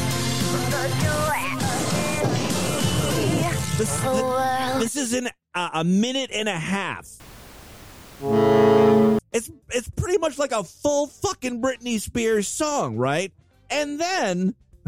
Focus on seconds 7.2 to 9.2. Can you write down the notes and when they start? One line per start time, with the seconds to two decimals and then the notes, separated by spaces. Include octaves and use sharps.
8.23 A2 C#3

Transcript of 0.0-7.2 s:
This, this is in a, a minute and a half.